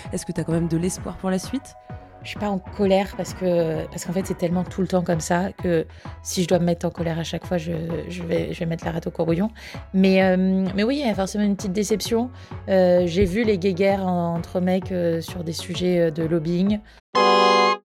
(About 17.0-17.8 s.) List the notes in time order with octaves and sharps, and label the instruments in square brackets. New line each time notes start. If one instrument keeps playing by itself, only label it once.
[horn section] G3 F#4 G#4 [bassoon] B3 [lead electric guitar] C6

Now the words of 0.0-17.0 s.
Est-ce que tu as quand même de l'espoir pour la suite? Je suis pas en colère parce que parce qu'en fait c'est tellement tout le temps comme ça que si je dois me mettre en colère à chaque fois, je, vais je vais mettre la rate au courbouillon. Mais euh, mais oui, il y a forcément une petite déception. Euh, J'ai vu les guéguerres en- entre mecs euh, sur des sujets de lobbying.